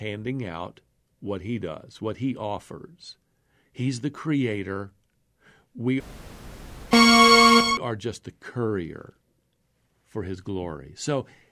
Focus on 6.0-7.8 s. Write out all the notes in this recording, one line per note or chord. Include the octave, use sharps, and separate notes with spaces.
A#3 C#6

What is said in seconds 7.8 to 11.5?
are just the courier for his glory. So